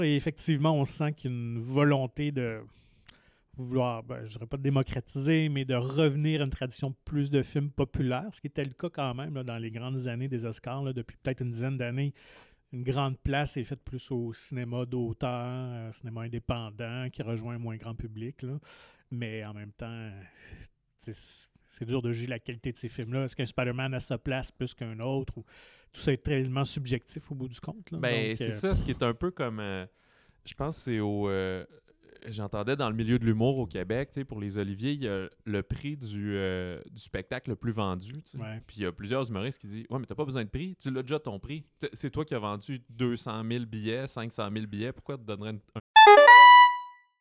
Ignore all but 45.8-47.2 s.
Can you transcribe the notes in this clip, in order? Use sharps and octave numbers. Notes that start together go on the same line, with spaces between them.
A5
G#4
D5
B5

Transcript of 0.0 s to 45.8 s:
Et effectivement, on sent qu'il y a une volonté de vouloir, ben, je dirais pas de démocratiser, mais de revenir à une tradition plus de films populaires, ce qui était le cas quand même dans les grandes années des Oscars, depuis peut-être une dizaine d'années. Une grande place est faite plus au cinéma d'auteur, euh, cinéma indépendant, qui rejoint un moins grand public. Mais en même temps, euh, c'est dur de juger la qualité de ces films-là. Est-ce qu'un Spider-Man a sa place plus qu'un autre? Ou... Tout ça est tellement subjectif au bout du compte. là. Ben, c'est euh, ça, ce qui est un peu comme. euh, je pense que c'est au. euh, J'entendais dans le milieu de l'humour au Québec, pour les Oliviers, il y a le prix du, du spectacle le plus vendu. Ouais. Puis il y a plusieurs humoristes qui disent Ouais, mais t'as pas besoin de prix, tu l'as déjà ton prix. C'est toi qui as vendu 200 000 billets, 500 000 billets, pourquoi te donnerais un,